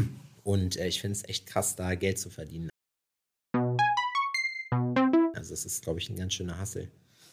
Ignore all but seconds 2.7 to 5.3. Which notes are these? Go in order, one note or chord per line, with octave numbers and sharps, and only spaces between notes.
B2
G#5
B5
C#6
C7
B2
C4
E4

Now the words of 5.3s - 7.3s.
Also es ist, glaube ich, ein ganz schöner Hassel.